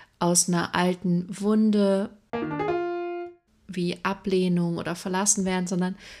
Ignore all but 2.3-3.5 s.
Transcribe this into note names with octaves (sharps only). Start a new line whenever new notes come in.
A#3
D#3
D4
G#4
F4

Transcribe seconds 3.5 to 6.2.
wie Ablehnung oder verlassen werden, sondern